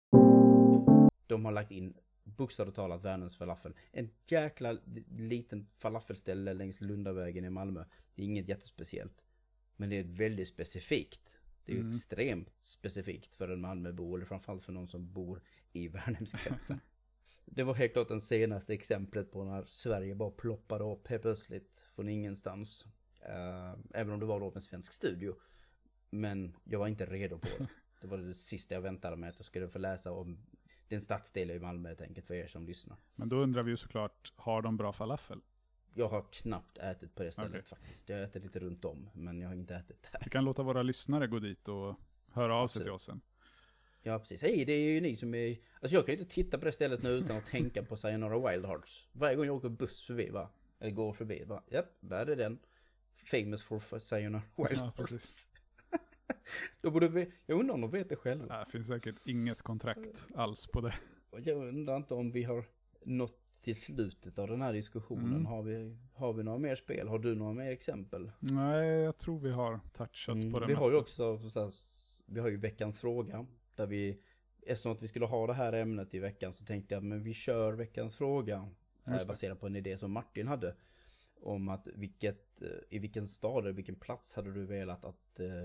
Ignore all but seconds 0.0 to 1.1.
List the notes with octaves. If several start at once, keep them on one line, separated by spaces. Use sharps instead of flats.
A#2 G3 C4
D3 A3 C4